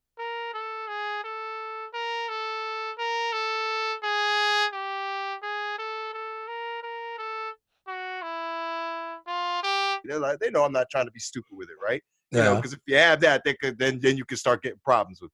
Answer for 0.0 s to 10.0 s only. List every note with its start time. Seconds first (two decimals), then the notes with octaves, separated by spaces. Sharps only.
0.19 A#4
0.53 A4
0.88 G#4
1.24 A4
1.94 A#4
2.29 A4
2.98 A#4
3.33 A4
4.03 G#4
4.73 G4
5.43 G#4
5.78 A4
6.13 A4
6.48 A#4
6.83 A#4
7.18 A4
7.88 F#4
8.22 E4
9.27 F4
9.63 G4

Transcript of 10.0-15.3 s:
They're like, they know I'm not trying to be stupid with it, right? You know, Yeah. because if you have that, they could then then you can start getting problems with